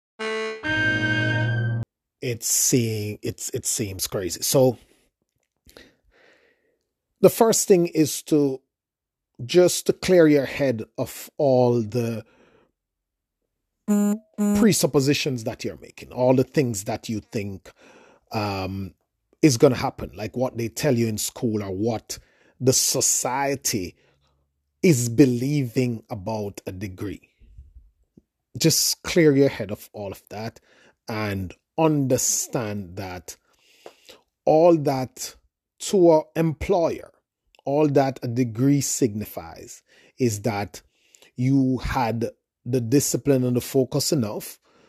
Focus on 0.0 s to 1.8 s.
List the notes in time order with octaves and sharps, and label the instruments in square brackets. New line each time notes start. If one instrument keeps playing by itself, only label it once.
[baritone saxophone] A3
[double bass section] G#1 A#2 [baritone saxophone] D#4 [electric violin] G6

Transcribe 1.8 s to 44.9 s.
It's seeing it's it seems crazy. So the first thing is to just to clear your head of all the presuppositions that you're making, all the things that you think um, is going to happen, like what they tell you in school or what the society is believing about a degree. Just clear your head of all of that and understand that all that to an employer, all that a degree signifies is that you had the discipline and the focus enough